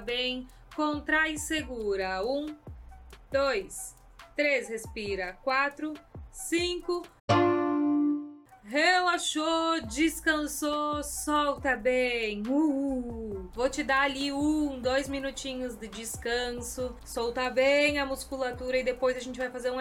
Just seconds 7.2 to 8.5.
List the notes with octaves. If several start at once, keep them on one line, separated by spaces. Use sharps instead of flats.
D4 F4 D5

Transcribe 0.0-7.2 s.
bem. Contrai, segura. Um, dois, três, respira. Quatro, cinco,